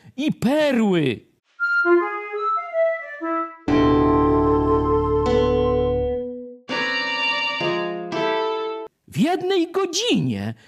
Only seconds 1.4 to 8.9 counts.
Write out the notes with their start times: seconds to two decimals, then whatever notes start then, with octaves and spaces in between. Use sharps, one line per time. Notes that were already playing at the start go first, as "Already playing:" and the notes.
1.59 F6
1.83 F4
1.99 G#4
2.35 E6
2.55 F5
2.72 E5
3.01 D5
3.21 E4
3.68 D1 B2 D4 E4 G4 A4 C6
5.26 B3
6.69 C4 C#4 B4 D5 A#5
7.60 F3 G#3
8.12 E4 G4 A4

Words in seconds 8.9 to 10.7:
W jednej godzinie